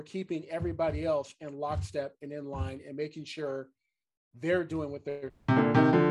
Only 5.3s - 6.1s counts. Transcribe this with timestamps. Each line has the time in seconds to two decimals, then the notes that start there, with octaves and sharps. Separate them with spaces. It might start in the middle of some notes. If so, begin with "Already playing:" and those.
5.48 C3
5.56 A#2 D3
5.74 C3 D#3
5.93 D3 F3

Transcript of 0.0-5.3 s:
keeping everybody else in lockstep and in line and making sure they're doing what they're